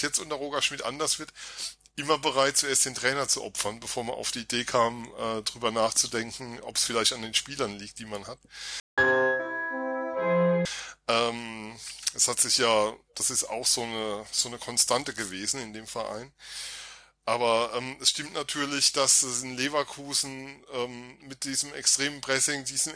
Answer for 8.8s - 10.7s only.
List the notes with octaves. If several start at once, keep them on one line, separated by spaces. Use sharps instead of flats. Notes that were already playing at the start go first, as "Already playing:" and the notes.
C3 G#6
E4
C4
F3 G#4 C5